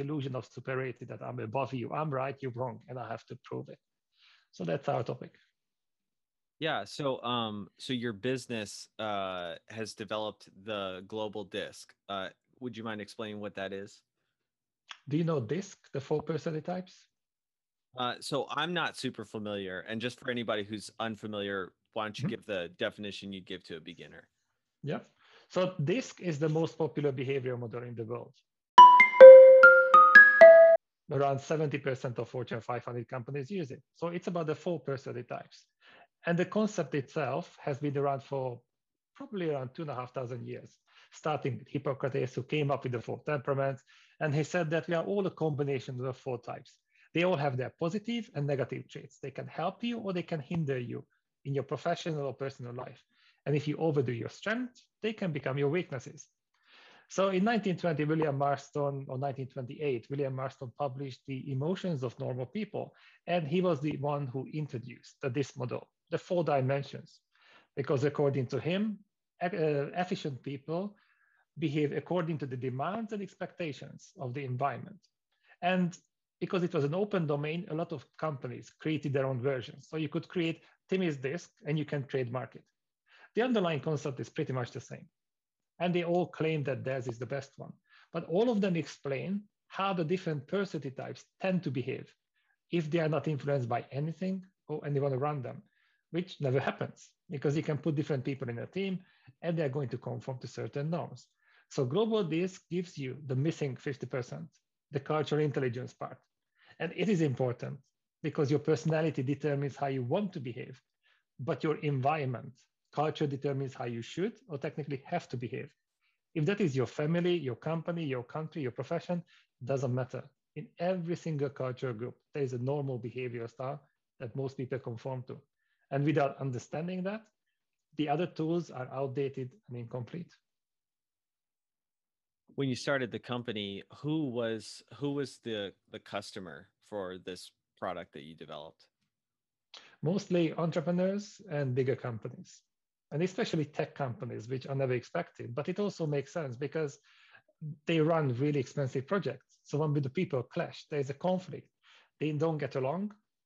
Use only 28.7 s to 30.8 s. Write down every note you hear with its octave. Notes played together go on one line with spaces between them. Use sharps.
B5
C7
C5
F6
D#6
G#6
E5